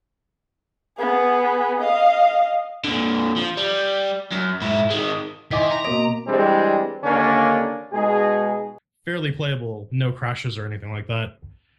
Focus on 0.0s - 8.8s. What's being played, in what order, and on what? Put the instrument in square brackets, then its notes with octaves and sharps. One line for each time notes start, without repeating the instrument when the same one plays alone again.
[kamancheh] B3 G#4
D#5 F5
[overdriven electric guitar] A#2 D3
F3
G3
F#2
G#2 E4
D#3 G#3
[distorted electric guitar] D#3 [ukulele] E4 D#5 G#5 [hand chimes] C6 D6 B6
[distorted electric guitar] A#5
[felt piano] B2 A#3 D7 [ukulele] D#5
[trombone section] E3 G3 G#3 C4 D4
D#2 D3 A#3 C#4 D4
B2 G#3 D#4 G#4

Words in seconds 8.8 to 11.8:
fairly playable, no crashes or anything like that.